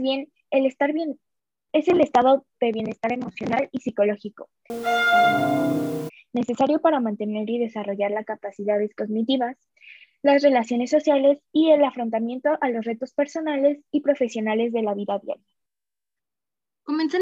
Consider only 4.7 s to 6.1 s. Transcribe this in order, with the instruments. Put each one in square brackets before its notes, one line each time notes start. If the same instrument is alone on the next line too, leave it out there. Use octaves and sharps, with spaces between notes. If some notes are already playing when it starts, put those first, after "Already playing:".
Already playing: [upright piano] A#3
[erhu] F5
[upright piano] G#3
D3
C3
D3
E3
D#3